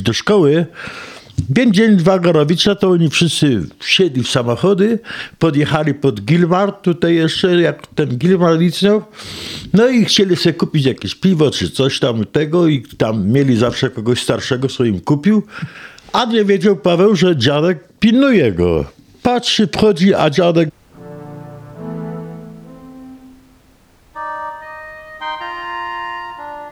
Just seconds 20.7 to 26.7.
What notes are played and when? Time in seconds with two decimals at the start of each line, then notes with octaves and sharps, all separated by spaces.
20.91 F2 A#2 D3
21.74 E2 E3 A3 B3
22.66 C4
24.15 D#4 D5
24.61 D#5
25.21 D#4 G5 C6
25.40 F4 A#5
26.37 D4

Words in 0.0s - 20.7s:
do szkoły. Więc dzień Wagorowicza to oni wszyscy wsiedli w samochody, podjechali pod Gilmar, tutaj jeszcze jak ten Gilmar liceum, no i chcieli sobie kupić jakieś piwo czy coś tam tego i tam mieli zawsze kogoś starszego, co im kupił, a nie wiedział Paweł, że dziadek pilnuje go. Patrzy, wchodzi, a dziadek